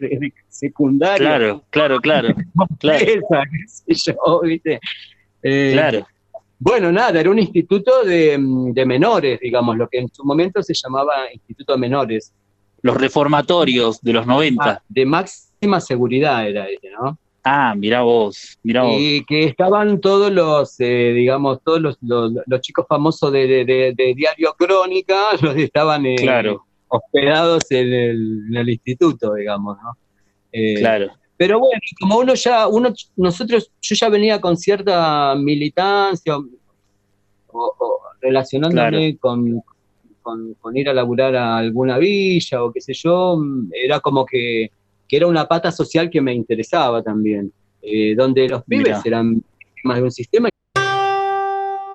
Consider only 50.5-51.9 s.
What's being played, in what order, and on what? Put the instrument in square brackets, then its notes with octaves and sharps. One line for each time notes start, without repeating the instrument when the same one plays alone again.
[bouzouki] G4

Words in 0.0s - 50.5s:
de- de secundaria. Claro, claro, claro, claro. Eh, claro. Bueno, nada, era un instituto de, mm, de menores, digamos, lo que en su momento se llamaba Instituto de Menores. Los reformatorios de los 90. Ah, de máxima seguridad era ese, ¿no? Ah, mirá vos, mirá vos. Y que estaban todos los, eh, digamos, todos los, los, los chicos famosos de, de- de- de Diario Crónica, los estaban eh, Claro, hospedados en el, en el instituto, digamos, ¿no? Eh, claro, Pero bueno, como uno ya, uno, nosotros, yo ya venía con cierta militancia o, o relacionándome con, con, con ir a laburar a alguna villa o qué sé yo, era como que, que era una pata social que me interesaba también, eh, donde los pibes Mirá. eran víctimas de un sistema